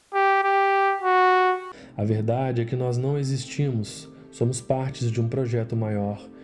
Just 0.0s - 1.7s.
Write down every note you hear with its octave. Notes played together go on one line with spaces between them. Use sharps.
G4
G4
F#4